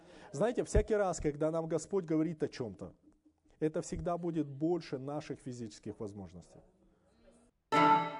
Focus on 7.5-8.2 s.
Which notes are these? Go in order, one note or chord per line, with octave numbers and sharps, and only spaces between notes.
E3 G3 D4 A4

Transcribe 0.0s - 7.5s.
Знаете, всякий раз, когда нам Господь говорит о чем-то, это всегда будет больше наших физических возможностей.